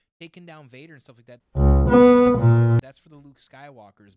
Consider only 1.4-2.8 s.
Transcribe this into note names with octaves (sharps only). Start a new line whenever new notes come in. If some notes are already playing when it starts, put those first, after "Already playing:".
C#2
B3
A#2